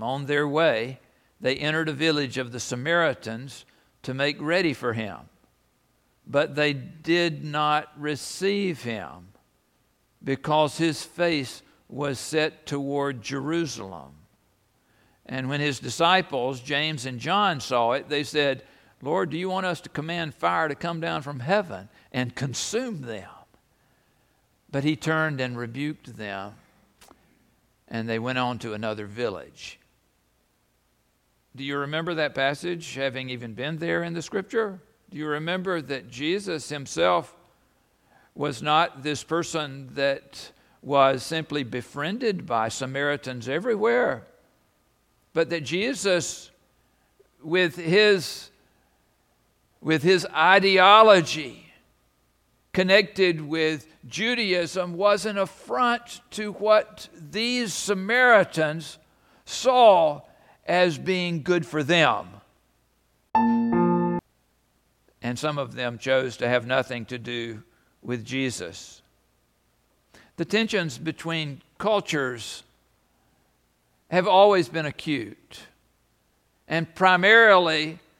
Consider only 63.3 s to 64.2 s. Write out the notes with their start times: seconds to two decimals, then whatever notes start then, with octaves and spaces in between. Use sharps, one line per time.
63.35 A#2 A5
63.72 F3